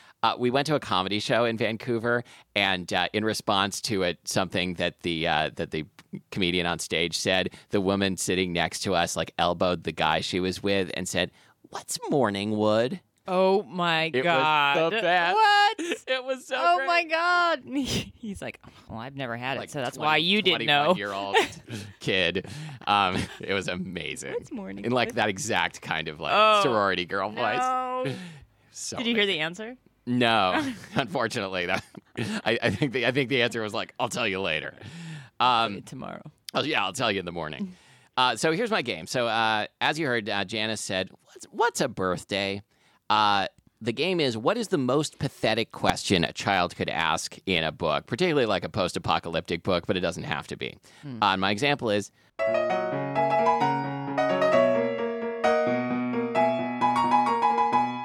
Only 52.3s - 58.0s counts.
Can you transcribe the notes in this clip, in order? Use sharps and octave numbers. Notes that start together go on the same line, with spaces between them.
C#5 E5
A#2
D#5
F#3 D#5 F#5
C#3
A#3 E5 G#5
E5 G#5
A#3
G#5 B5
C#3 F#5 A#5
C#3
C#3
D#5 F#5
F#3 C#5
D#5
B2 C#5 E5
A#3
A#3
A#3
A#3 D#5 F#5
B2
B2
A#3
B2 E5 G#5
B2
B2 G#5 B5
A#5 C#6
B2
G#5 B5
A#3 A#5 C#6
G#5 B5
A#3
G#5 B5
B2 G#5 B5